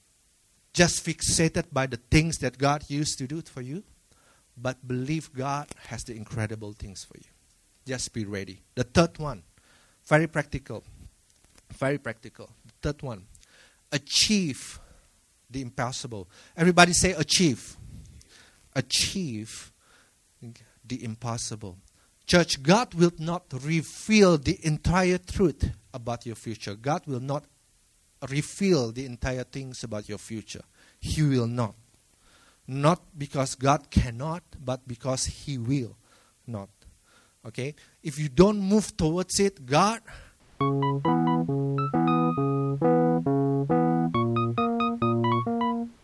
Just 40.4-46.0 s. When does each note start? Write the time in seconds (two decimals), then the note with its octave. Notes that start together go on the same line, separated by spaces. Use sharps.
40.61 C#3 C#6
40.82 B5
41.05 E3 B3 B5
41.27 B5
41.49 C#3
41.78 E6
41.93 E3 B3
42.08 D#6
42.38 C#3
42.81 E3 B3
43.26 C#3
43.70 E3 B3
44.14 A#2 C#6
44.36 D#6
44.58 A#3 D#6
44.80 D#6
45.02 A#2 D#6
45.24 B5
45.32 C#6
45.46 A#3
45.61 B5